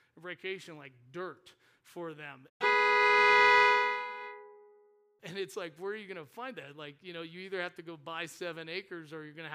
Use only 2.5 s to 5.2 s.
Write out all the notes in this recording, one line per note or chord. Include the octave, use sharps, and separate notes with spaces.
G#4 B4